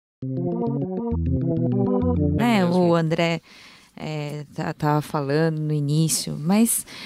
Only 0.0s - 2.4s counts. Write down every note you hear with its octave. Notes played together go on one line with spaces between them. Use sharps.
C3
F3
A#3
C#3
F#3
A#3
E2
C3
E3
B2
G3
B3
F2
D3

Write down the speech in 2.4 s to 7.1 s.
né? mesmo. O André é, tá- tava falando no início, mas